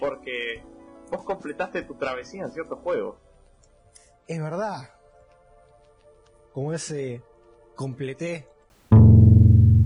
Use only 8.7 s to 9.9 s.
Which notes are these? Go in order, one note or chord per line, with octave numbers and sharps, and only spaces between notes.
F1 A2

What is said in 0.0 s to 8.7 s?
Porque vos completaste tu travesía en cierto juego. Es verdad. Como ese completé,